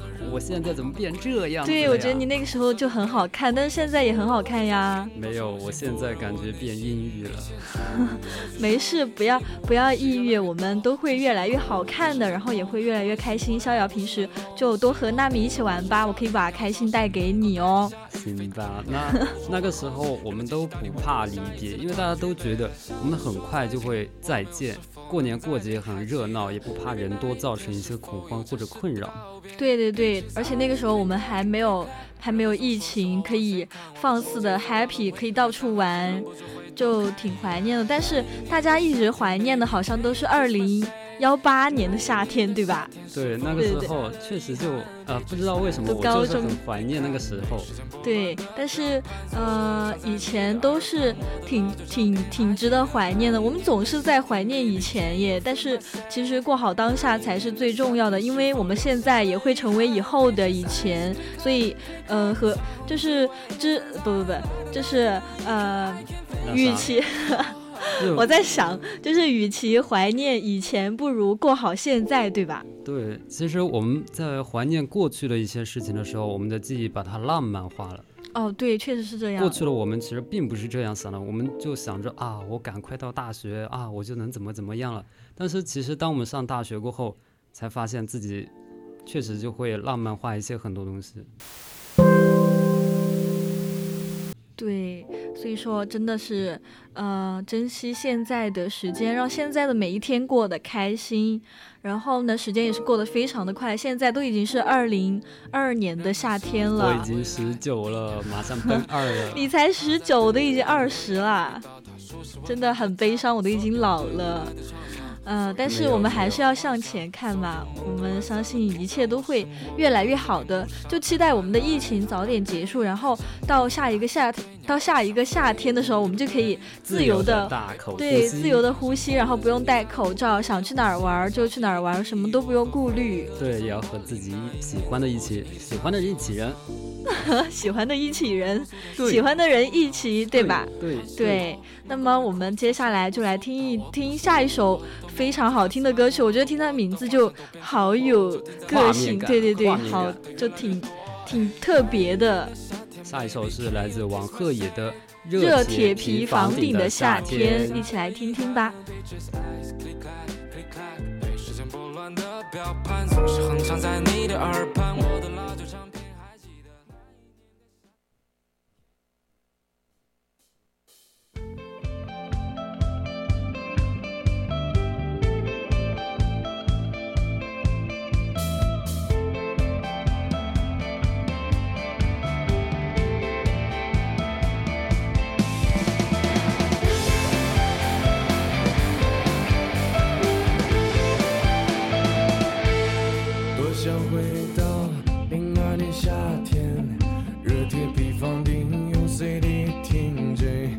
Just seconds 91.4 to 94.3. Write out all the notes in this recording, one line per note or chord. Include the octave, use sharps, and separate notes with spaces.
E3 G3 C5